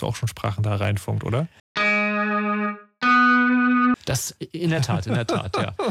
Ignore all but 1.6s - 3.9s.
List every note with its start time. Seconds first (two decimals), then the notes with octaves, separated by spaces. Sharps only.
1.77 G#3
3.03 B3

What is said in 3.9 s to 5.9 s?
Das in der Tat, in der Tat, ja.